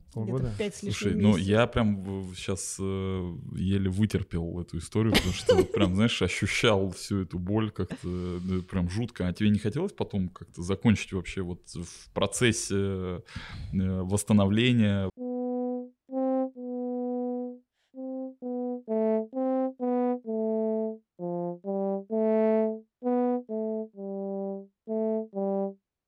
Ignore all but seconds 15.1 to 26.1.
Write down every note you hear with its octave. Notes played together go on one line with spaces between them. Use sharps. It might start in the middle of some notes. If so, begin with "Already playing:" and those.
B3
C4
B3
C4
B3
A3
C4
B3
A3
F3
G3
A3
B3
A3
G3
A3
G3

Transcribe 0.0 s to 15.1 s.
Полгода? Где-то пять с Слушай, ну я прям сейчас э, еле вытерпел эту историю, потому что прям, знаешь, ощущал всю эту боль как-то да, прям жутко. А тебе не хотелось потом как-то закончить вообще вот в процессе э, восстановления